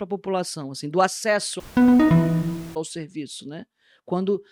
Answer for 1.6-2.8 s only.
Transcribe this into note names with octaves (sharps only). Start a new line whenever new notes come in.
B3
B3
D#4
E3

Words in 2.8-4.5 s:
ao serviço, né? Quando,